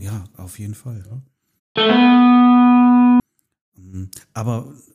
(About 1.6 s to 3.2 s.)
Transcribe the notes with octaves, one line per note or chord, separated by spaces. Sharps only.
A3
B3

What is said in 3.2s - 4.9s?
Ähm, Aber